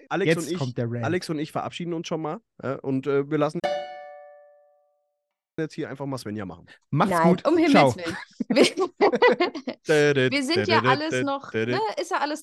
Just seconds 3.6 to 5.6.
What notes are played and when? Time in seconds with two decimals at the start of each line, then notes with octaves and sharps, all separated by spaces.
3.64 D5 F#5